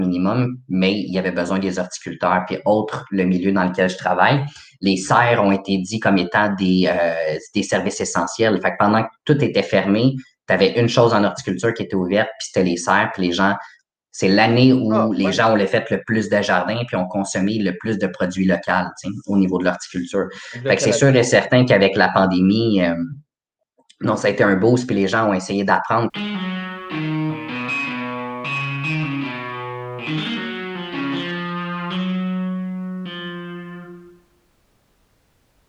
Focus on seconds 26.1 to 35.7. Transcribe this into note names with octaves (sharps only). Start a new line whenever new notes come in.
G#3
F#3
D#3
A#2
B2
C#3
B2
C#3
D#3
C#3
B2
A#2
D#3
G#3
A#3
F#3
F3
C#3
F3
F#3
F3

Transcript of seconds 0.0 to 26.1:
minimum, mais il y avait besoin des horticulteurs, puis autres, le milieu dans lequel je travaille. Les serres ont été dit comme étant des, des services essentiels. Fait que pendant que tout était fermé, tu avais une chose en horticulture qui était ouverte, puis c'était les serres, puis les gens c'est l'année où ah, les gens ont fait le plus de jardins puis ont consommé le plus de produits locaux au niveau de l'horticulture. Fait que c'est sûr et certain qu'avec la pandémie, non, ça a été un boost, puis les gens ont essayé d'apprendre.